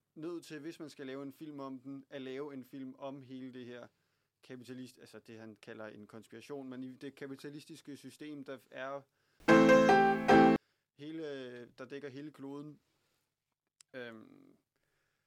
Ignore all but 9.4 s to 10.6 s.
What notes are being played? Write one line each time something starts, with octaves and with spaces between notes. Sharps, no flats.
E3 A3 C4 C5
C5
G4
E3 A3 C4 G4